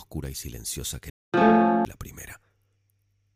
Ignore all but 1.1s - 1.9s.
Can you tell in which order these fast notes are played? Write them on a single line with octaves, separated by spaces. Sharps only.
F3 C#4 A3